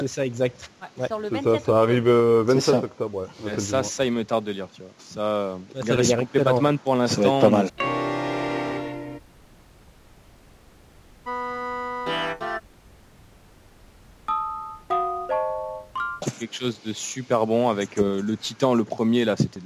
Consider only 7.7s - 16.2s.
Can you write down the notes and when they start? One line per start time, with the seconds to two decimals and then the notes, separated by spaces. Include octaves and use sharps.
7.80 C3 E3 D4 F4 G4 A#4 C#5
11.26 B3 B5
12.06 G2 E3 G3
12.41 A3 F4 G4
14.28 A5 D#6 E6
14.90 F#4 F5 F#5 D#6
15.29 C5 D#5 A5 C#6
15.96 C6 D6 F6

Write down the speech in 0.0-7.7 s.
C'est ça, exact. Ouais, Ouais, sur le C'est 27 ça, ça arrive euh, 27 ça. octobre, ouais. Ouais, Ouais, ça, ça, il me tarde de lire, tu vois. Ça, ça les excellent. Batman pour l'instant, pas mal.